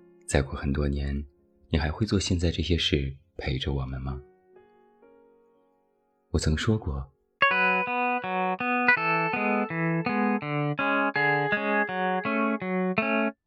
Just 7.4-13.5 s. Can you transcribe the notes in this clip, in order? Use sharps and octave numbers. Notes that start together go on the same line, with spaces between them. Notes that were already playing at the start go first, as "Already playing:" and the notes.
C#5
F#3 B4
B3
F#3
B3
B4
E3 A4
G#3 B3
E3
G#3 B3
D3
G#3 C#4
D3 G#4
G#3 C#4
F#3
A3 C#4
F#3
A3 C#4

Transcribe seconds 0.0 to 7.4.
再过很多年，你还会做现在这些事陪着我们吗？我曾说过，